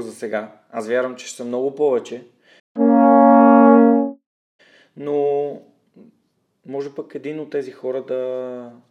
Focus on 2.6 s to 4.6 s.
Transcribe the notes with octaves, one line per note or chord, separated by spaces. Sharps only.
A#3 C#4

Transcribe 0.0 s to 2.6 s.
за сега. Аз вярвам, че ще са много повече,